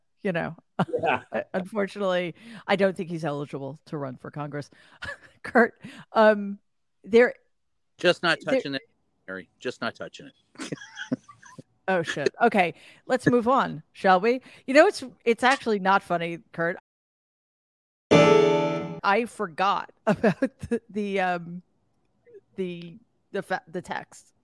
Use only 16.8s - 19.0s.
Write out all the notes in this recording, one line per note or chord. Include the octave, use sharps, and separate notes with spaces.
E2 D3 D4 G#4 A4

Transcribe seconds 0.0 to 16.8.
you know, yeah. unfortunately, I don't think he's eligible to run for Congress. Kurt, um, there just not touching there... it, Mary. Just not touching it. oh shit. Okay, let's move on, shall we? You know, it's it's actually not funny, Kurt.